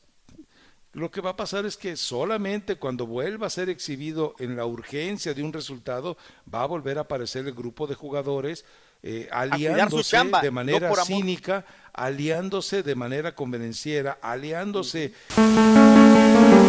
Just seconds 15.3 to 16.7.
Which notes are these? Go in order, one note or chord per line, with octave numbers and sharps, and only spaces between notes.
A3
A3
A3 C#4
A3 C#4
A3
A#3
C#4
G3 A#3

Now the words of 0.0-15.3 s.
Pues, lo que va a pasar es que solamente cuando vuelva a ser exhibido en la urgencia de un resultado, va a volver a aparecer el grupo de jugadores eh, aliándose chamba, de manera cínica, aliándose de manera convenenciera, aliándose,